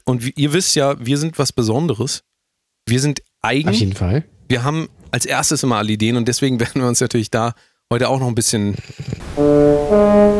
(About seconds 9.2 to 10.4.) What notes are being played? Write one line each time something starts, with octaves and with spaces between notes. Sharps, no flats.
D3
G#3